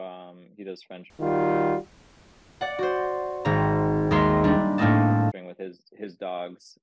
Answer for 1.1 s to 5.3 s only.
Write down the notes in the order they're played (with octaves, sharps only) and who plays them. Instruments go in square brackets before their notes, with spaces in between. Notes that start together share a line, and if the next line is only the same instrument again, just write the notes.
[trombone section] D#3 G3 F4 F#4
[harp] D5 F#5
F#4 C5
G#1 C4 A#5
D#2 G#3 E5 A#5 C6 C7
G3 D4
A2 A3 A#3 C4 D#4 A5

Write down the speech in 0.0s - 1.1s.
um he does French